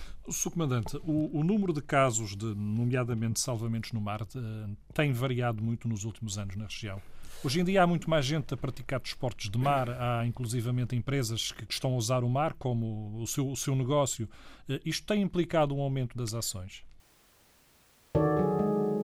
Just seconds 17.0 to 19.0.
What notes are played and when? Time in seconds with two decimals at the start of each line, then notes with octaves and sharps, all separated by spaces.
18.15 D3 D#3 F#4 A4 C#5 D5
18.37 F#3 G#4
18.59 G#3